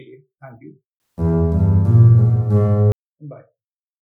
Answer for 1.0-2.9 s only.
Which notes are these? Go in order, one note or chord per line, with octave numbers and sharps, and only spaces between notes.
E2
G2
A#2
G#2
G#2